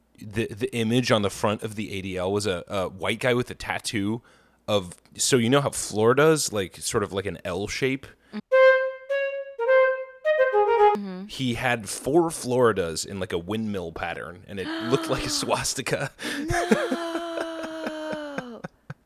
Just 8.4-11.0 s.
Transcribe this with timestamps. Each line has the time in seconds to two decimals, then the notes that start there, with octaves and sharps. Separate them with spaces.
8.51 C5
9.09 C#5
9.59 A#4
9.66 C5
10.25 D#5
10.38 C5
10.52 G#4
10.66 A#4
10.78 G#4